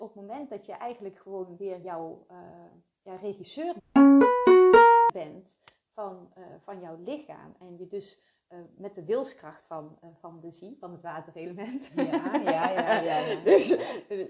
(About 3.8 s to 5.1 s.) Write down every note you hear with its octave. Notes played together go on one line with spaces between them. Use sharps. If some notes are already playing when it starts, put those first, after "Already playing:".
C#4
B4
F#4
A#4